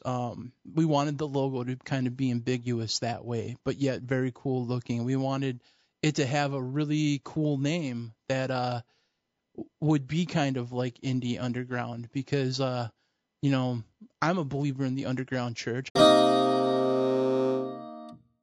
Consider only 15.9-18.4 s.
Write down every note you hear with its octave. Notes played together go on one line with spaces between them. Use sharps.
C3 A#3 D#4